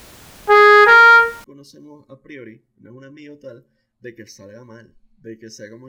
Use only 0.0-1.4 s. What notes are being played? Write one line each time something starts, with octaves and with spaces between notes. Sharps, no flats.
G#4
A#4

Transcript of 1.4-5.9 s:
conocemos a priori, no es un amigo tal, de que salga mal, de que sea como